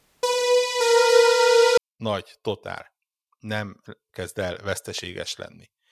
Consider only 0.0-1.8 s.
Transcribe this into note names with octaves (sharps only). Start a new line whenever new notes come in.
B4
A#4
B4